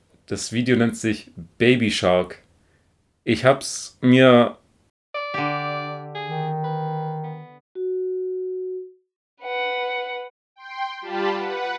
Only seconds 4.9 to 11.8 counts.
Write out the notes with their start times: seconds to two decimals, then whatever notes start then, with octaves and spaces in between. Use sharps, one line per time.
5.15 D5
5.34 D3 G4
6.15 G#4
6.29 D#3
6.64 B4
7.24 B3
7.75 F#4
9.42 B4 F#5
10.56 G5 C6
11.01 G3 F4 G4 A5 B5
11.35 B4 F#5